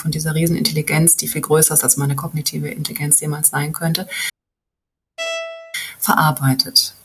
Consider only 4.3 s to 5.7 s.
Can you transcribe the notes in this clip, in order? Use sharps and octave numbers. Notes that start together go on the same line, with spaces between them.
E5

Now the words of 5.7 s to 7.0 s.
verarbeitet.